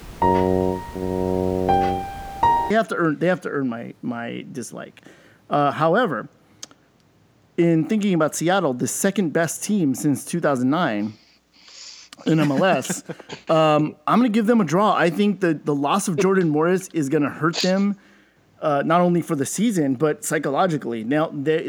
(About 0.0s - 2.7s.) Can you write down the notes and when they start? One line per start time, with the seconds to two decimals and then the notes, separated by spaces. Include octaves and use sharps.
0.22 F#2 A#5
0.96 F#2
1.69 G5
2.43 A#5